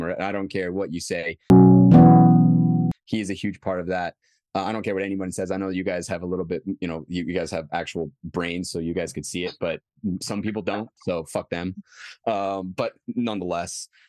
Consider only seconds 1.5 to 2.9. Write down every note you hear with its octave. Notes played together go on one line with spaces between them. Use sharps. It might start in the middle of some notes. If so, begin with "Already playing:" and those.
Already playing: B2 F#3 C#4
E3 B3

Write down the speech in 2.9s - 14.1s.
He is a huge part of that. Uh, I don't care what anyone says. I know you guys have a little bit, you know, you, you guys have actual brains, so you guys could see it, but some people don't. So fuck them. Um, but nonetheless,